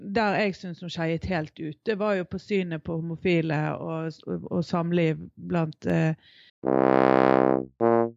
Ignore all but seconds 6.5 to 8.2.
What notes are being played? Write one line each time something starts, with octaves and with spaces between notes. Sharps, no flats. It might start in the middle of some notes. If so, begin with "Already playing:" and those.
C2
A#2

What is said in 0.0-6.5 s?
der jeg syns hun skeiet helt ut, det var jo på synet på homofile og, og, og samliv blant eh,